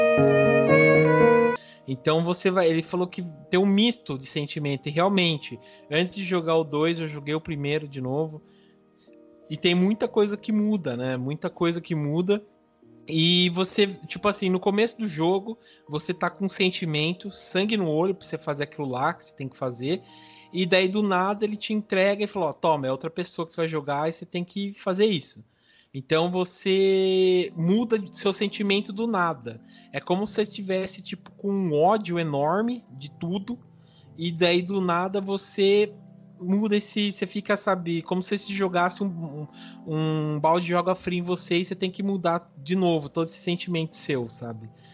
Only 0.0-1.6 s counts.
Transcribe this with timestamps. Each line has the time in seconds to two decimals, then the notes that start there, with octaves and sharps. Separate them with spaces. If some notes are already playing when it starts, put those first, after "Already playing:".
Already playing: A#3 D#5
0.17 C#3
0.30 D#5
0.44 A#3
0.69 D#3 C#5
0.95 D#3
1.08 B4
1.20 A#3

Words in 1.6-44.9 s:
Então você vai. Ele falou que tem um misto de sentimento. E realmente, antes de jogar o 2, eu joguei o primeiro de novo. E tem muita coisa que muda, né? Muita coisa que muda. E você, tipo assim, no começo do jogo, você tá com um sentimento, sangue no olho pra você fazer aquilo lá que você tem que fazer. E daí do nada ele te entrega e fala: Ó, toma, é outra pessoa que você vai jogar e você tem que fazer isso. Então você muda seu sentimento do nada. É como se você estivesse tipo com um ódio enorme de tudo e daí do nada você muda esse, você fica sabe, como se você jogasse um, um, um balde de água fria em você e você tem que mudar de novo todo esse sentimento seu, sabe?